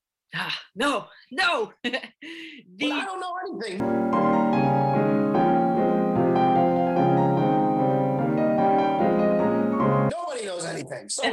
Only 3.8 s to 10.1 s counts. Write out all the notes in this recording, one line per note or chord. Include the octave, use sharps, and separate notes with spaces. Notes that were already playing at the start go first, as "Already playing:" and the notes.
Already playing: A#2 G3 A#3 C#4
D#3 G3 A#3 C#4 C6
A#5
C#3 G3 C#4 G#5
D#3 G#3 C#4
F3 A#3 C#4 G5
F3 G#3 C4
C3 F3 G#3 C4 F5
G5
F3 C4 F5
F5
G#5
C#3 F3 G#3 C#4 G5
A#5
D#3 G#3 C4 G5
C#3 G3 C4
D#3 G3 A#3 F5
D#5
D#3 G3 C#4 G5
G5
F3 G#3 C4 F5
D#5
A#2 G#3 C#4 A#5
C#6
C#3 G#3 C4 C6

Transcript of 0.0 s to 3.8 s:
Ah, no, no. the, I don't know anything.